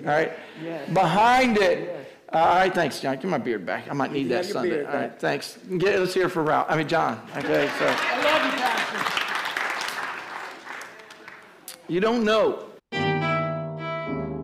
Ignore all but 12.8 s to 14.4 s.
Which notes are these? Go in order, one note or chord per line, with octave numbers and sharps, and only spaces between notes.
G1 G2 D#3 G3 A#3 G4
E4
E4
D#2 C#3 G#3 C#4 E4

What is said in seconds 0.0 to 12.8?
All right? Yes. Behind it. Yes. All right, thanks, John. Give my beard back. I might need that Sunday. All right, thanks. Get, let's hear for Ralph. I mean, John. Okay, so. I love you, Pastor. You don't know.